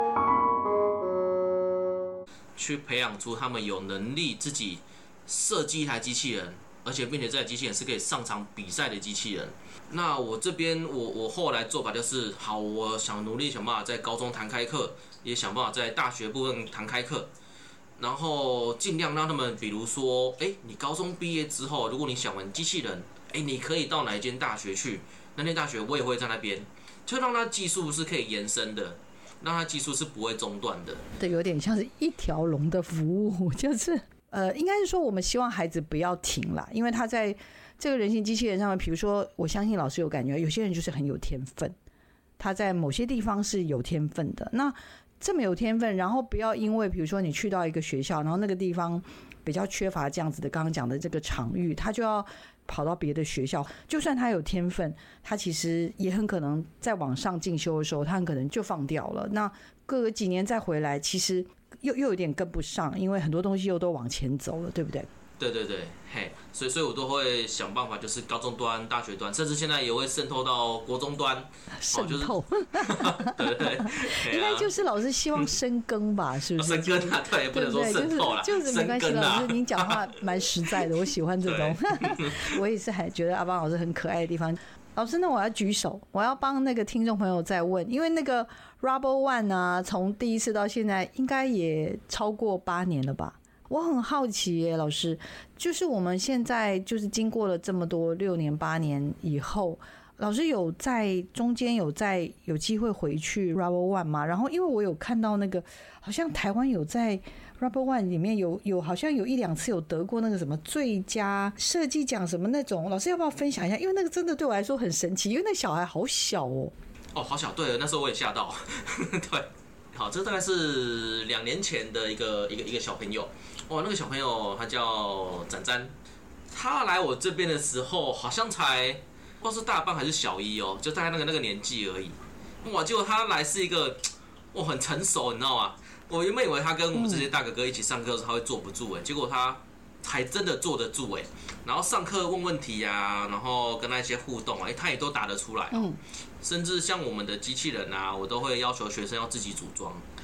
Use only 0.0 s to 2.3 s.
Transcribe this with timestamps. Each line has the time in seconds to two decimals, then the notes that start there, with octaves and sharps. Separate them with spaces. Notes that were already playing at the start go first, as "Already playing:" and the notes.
Already playing: A#3 G#5
0.16 C#6
0.27 B5
0.65 G#3
1.01 F#3